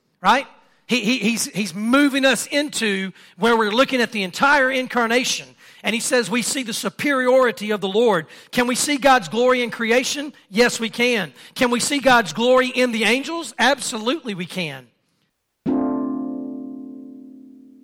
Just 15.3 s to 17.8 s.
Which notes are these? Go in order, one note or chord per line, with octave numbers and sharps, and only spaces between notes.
A3 C4 D4 F4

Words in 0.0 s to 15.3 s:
right? He, he, he's, he's moving us into where we're looking at the entire incarnation. And he says we see the superiority of the Lord. Can we see God's glory in creation? Yes, we can. Can we see God's glory in the angels? Absolutely, we can.